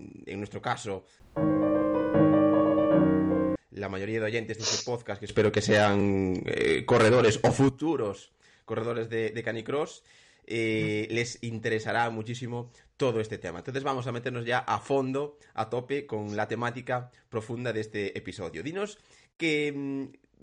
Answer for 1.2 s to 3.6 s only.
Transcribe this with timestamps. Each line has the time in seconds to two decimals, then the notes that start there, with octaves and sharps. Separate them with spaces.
1.36 G#2 D#3 C#5
1.50 C5
1.62 D5
1.75 C5
1.94 B4
2.14 G#2 D#3 C#5
2.33 D5
2.53 C#5
2.65 C#5
2.78 D5
2.91 F#2 D#3 C#5
3.30 C5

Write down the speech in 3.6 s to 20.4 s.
la mayoría de oyentes de este podcast, que espero que sean eh, corredores o futuros corredores de, de canicross, eh, les interesará muchísimo todo este tema. Entonces vamos a meternos ya a fondo, a tope, con la temática profunda de este episodio. Dinos que, mm,